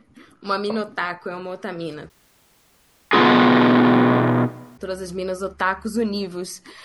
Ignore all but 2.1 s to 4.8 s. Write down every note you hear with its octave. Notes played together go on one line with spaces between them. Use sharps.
B2 D3 B3 D#4 F4 G#4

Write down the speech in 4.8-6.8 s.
Todas as minas otakus univos.